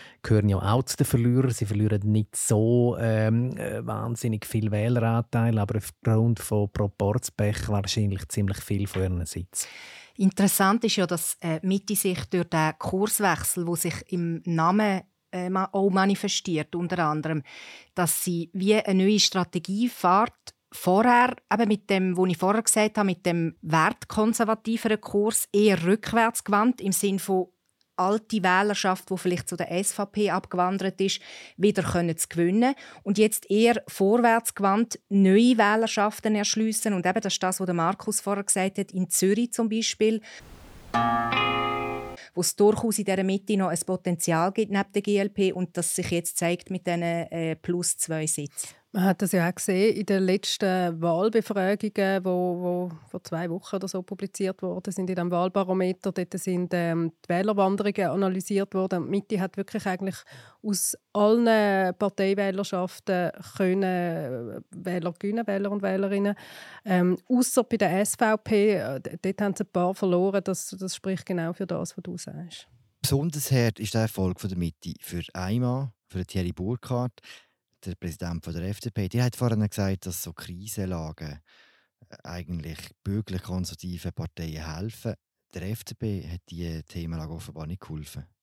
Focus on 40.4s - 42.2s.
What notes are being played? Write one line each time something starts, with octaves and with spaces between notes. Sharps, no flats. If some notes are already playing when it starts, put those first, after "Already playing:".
A#2
C4 G#4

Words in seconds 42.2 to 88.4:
wo es durchaus in dieser Mitte noch ein Potenzial gibt neben der GLP und das sich jetzt zeigt mit diesen äh, plus zwei Sitzen. Man hat das ja auch gesehen in den letzten Wahlbefragungen, die wo, wo vor zwei Wochen oder so publiziert worden sind in dem Wahlbarometer. Dort sind ähm, die Wählerwanderungen analysiert worden. Die Mitte hat wirklich eigentlich aus allen Parteiwählerschaften können äh, Wähler gewinnen, Wähler und Wählerinnen. Ähm, Außer bei der SVP, äh, dort haben sie ein paar verloren. Das, das spricht genau für das, was du sagst. Besonders hart ist der Erfolg von der Mitte für Eimann, für Thierry Burkhardt der Präsident von der FDP, die hat vorhin gesagt, dass so Krisenlagen äh, eigentlich bürgerlich konservativen Parteien helfen. Der FDP hat diese Themenlage offenbar nicht geholfen.